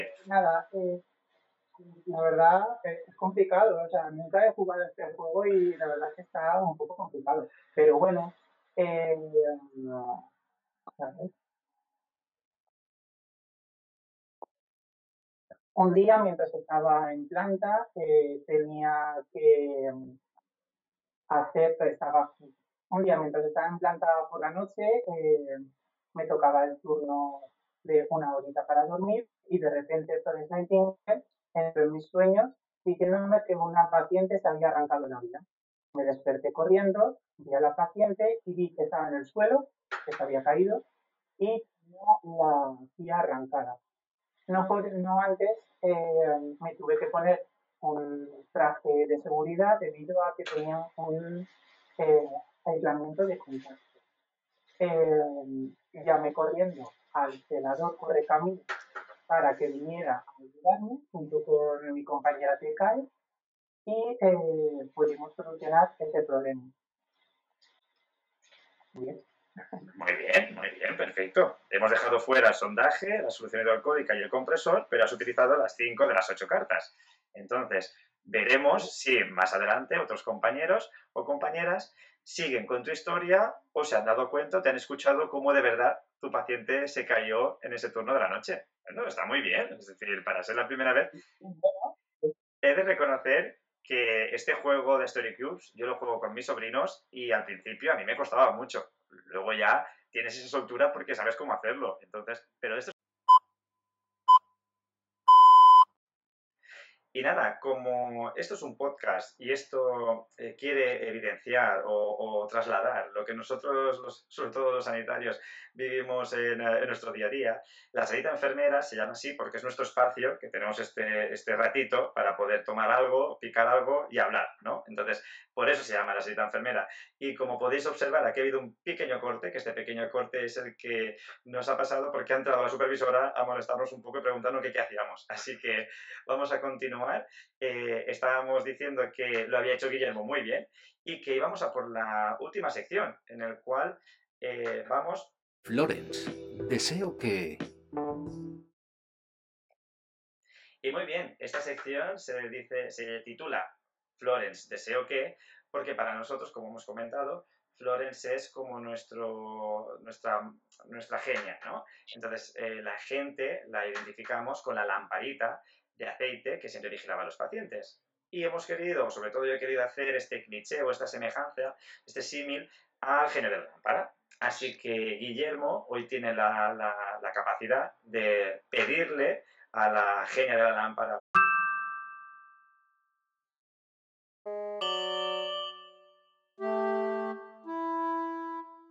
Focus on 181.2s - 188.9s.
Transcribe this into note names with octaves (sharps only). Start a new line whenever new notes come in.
D6 E6 G6 E7
G#3
F#3 D5 D6 F#7 G7
A3 G4
E4